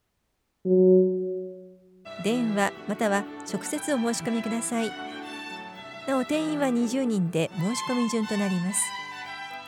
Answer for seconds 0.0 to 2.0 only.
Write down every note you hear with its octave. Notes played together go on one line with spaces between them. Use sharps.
F#3